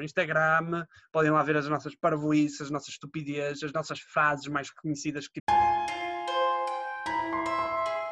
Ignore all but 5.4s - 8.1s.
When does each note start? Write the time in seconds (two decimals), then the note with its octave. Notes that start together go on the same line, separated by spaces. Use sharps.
5.48 F4 G#5
5.88 F4
6.28 C5
6.67 G5
7.06 E4 A#5
7.33 C6
7.46 E5
7.59 C6
7.86 G#4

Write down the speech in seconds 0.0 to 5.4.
no Instagram, podem lá ver as nossas parvoices, as nossas estupidezes, as nossas frases mais conhecidas que